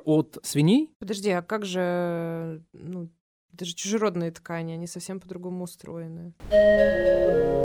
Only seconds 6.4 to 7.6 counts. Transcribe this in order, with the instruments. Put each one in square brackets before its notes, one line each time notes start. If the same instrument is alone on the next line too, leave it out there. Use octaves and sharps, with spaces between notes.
[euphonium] G#3 [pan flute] D#5
[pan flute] C#5
[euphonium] F3
[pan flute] C#5
G#4
[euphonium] C#3 [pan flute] A#4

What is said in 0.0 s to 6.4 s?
от свиней. Подожди, а как же ну, это же чужеродные ткани, они совсем по-другому устроены.